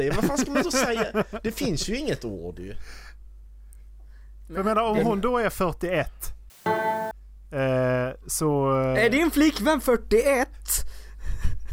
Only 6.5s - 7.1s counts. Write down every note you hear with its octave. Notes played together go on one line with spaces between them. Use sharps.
A3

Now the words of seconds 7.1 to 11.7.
Eh, så... eh, Är din flickvän 41?